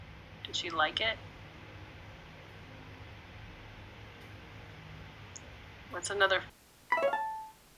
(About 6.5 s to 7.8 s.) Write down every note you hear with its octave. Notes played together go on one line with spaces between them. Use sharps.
B5
E5
C#5
F5
A5